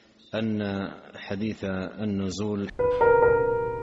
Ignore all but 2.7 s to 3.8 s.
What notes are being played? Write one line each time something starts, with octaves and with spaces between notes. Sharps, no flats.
B4
A#4
A#4